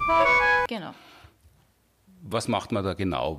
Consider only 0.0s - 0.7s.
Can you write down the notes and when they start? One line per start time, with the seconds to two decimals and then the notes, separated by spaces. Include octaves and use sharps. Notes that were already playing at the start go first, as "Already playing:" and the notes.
Already playing: D6
0.09 E4
0.20 C#5
0.24 B4 C#6
0.40 G#5